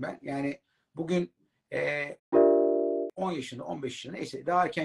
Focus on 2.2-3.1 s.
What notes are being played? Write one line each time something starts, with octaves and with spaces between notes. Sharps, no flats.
D4 F4 G4 A#4 D5 E5